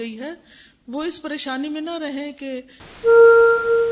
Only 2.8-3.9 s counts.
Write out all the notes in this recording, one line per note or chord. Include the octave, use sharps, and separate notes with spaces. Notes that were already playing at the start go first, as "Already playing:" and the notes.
A#4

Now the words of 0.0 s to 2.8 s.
گئی ہے، وہ اس پریشانی میں نہ رہے کہ